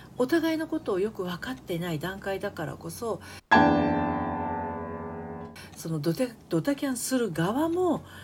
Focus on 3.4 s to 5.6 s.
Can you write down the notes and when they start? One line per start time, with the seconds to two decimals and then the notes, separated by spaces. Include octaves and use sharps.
3.52 F#1 E2 D4 G5 A5 G#6